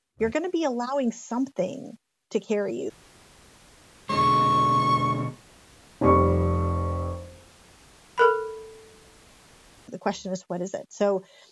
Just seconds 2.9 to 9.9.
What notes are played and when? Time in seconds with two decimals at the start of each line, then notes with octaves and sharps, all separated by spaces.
4.10 B2 D3 G#3 C#6
6.01 F1 F2 G3 C#6
8.18 A4 A#4 B5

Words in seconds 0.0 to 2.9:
you're going to be allowing something to carry you.